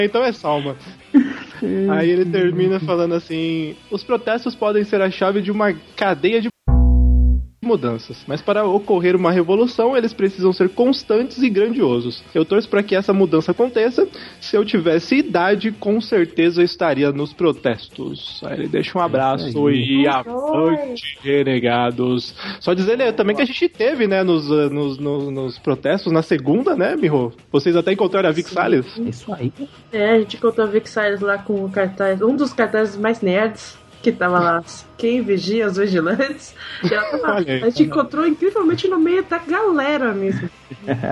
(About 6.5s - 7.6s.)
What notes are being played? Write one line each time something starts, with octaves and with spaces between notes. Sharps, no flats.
B1